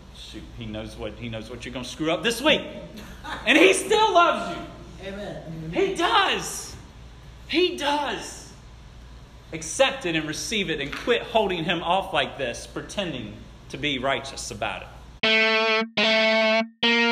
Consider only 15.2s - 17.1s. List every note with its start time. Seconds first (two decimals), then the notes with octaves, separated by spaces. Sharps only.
15.24 A3
15.98 G#3
16.03 A3
16.83 A#3